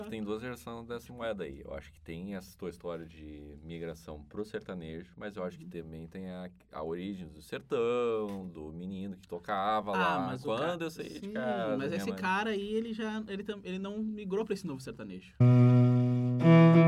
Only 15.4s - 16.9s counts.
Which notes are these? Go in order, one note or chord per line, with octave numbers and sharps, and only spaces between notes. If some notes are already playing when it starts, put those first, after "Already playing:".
Already playing: B2
E3